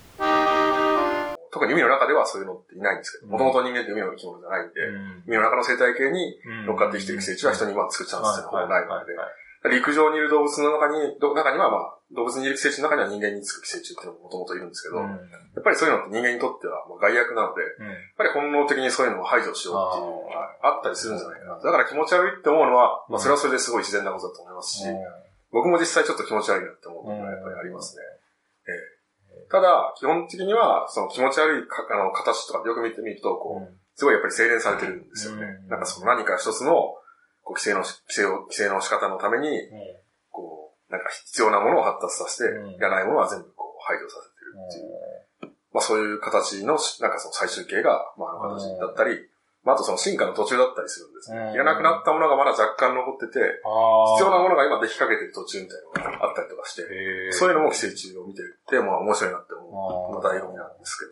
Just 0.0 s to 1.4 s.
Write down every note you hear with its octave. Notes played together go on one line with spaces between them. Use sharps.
D#4 G4
D#4 G4
D#4 G4
D4 F4